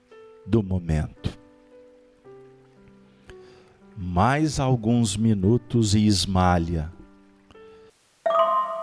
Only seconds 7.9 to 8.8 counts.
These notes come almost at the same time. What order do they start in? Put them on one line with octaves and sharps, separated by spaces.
E5 D6 D#6 C6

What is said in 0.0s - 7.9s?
do momento. Mais alguns minutos e Ismalha